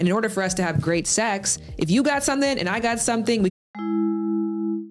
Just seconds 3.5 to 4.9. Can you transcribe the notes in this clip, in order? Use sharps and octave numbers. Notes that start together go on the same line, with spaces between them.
G#3 E4